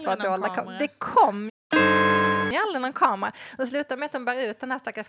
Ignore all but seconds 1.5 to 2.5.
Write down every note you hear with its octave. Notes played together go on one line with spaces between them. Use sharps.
G2 D3 D#4 C5 G#6